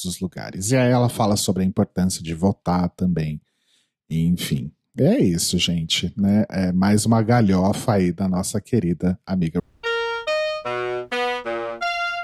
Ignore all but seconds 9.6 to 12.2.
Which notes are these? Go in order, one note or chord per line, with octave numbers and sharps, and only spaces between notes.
A#4
D#5
B2
B3
A#2
F5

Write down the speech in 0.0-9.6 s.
os lugares. E aí ela fala sobre a importância de votar também. E, enfim, é isso, gente, né? É mais uma galhofa aí da nossa querida amiga